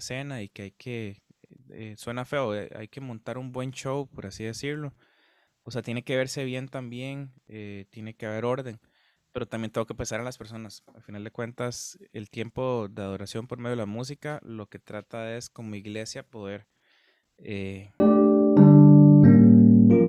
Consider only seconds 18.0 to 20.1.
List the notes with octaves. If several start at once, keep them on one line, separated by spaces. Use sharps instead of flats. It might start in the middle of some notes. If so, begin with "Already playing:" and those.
Already playing: A3 D4 G4 D5
D3 G3 D4
A2 G3 A#3 C#4
F3 C#4 F4 A#4